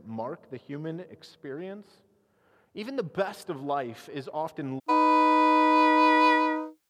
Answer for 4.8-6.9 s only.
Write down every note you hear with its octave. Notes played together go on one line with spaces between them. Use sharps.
D#4 B4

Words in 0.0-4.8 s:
mark the human experience. Even the best of life is often